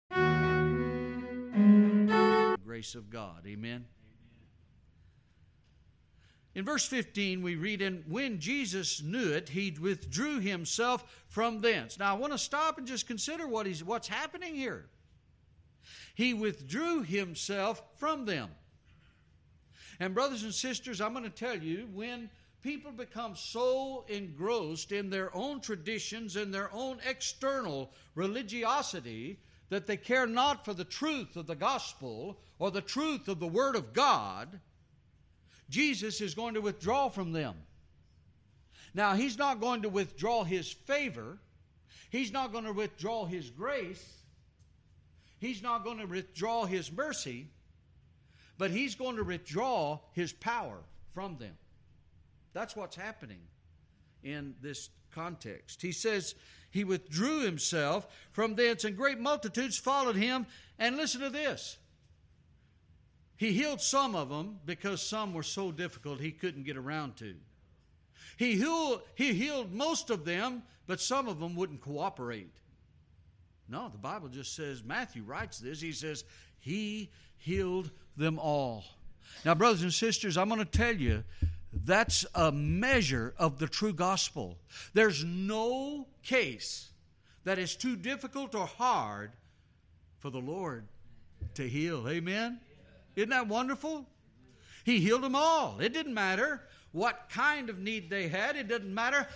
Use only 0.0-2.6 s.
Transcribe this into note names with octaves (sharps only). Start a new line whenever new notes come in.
D#2 F#4
B3
G3 G#3
F#4 A4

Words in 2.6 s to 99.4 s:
grace of God. Amen? In verse 15, we read, And when Jesus knew it, he withdrew himself from thence. Now, I want to stop and just consider what he's, what's happening here. He withdrew himself from them. And, brothers and sisters, I'm going to tell you, when people become so engrossed in their own traditions and their own external religiosity that they care not for the truth of the gospel or the truth of the Word of God, Jesus is going to withdraw from them. Now, He's not going to withdraw His favor, He's not going to withdraw His grace, He's not going to withdraw His mercy, but he's going to withdraw his power from them. That's what's happening in this context. He says he withdrew himself from thence, and great multitudes followed him. And listen to this. He healed some of them because some were so difficult he couldn't get around to. He healed, he healed most of them, but some of them wouldn't cooperate. No, the Bible just says, Matthew writes this, he says, He healed them all. Now, brothers and sisters, I'm going to tell you, that's a measure of the true gospel. There's no case that is too difficult or hard for the Lord to heal. Amen? Isn't that wonderful? He healed them all. It didn't matter what kind of need they had. It didn't matter